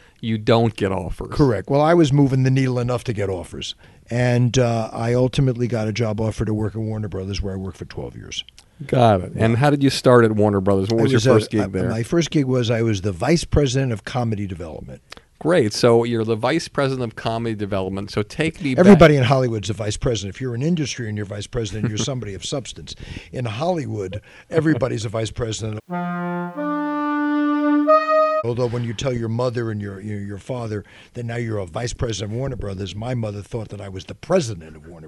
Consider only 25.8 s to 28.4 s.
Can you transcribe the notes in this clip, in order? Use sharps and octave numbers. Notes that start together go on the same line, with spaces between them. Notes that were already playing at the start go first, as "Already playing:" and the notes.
F3
D4
D#5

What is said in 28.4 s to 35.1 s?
Although when you tell your mother and your your, your father that now you're a vice president of Warner Brothers, my mother thought that I was the president of Warner